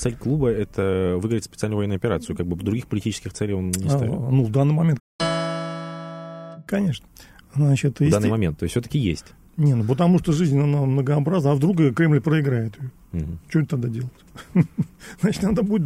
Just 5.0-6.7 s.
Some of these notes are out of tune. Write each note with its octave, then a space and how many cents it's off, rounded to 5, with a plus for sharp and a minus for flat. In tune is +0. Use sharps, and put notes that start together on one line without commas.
E3 +0 C#4 +20 B5 +35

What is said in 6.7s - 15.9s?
конечно. Значит, в данный момент, то есть все-таки есть? Не, ну потому что жизнь она многообразна, а вдруг Кремль проиграет ее. Угу. Что тогда делать? Значит, надо будет